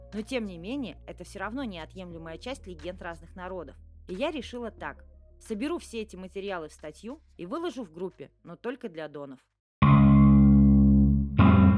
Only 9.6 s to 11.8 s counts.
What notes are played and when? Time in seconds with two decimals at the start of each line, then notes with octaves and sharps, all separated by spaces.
9.82 C#2
11.38 F2 A2 G3 C4